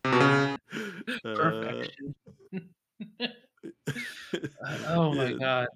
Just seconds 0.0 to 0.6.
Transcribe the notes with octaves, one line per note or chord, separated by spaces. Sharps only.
C3
B2
C#3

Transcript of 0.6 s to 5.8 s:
Uh, oh my yeah, God.